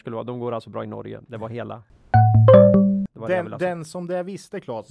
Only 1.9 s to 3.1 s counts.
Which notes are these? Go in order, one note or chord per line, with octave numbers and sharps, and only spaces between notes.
A2 F#5
A2
C5
G3 D5
G3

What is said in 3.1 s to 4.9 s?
Det var det den, sagt. den som det visste Claes.